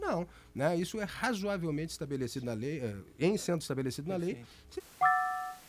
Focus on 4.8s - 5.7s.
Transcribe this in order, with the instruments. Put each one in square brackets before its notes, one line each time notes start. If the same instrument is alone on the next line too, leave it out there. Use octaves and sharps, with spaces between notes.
[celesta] F#5 D6 E6 A6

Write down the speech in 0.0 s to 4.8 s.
Não, né, isso é razoavelmente estabelecido na lei, eh, em sendo estabelecido na lei, se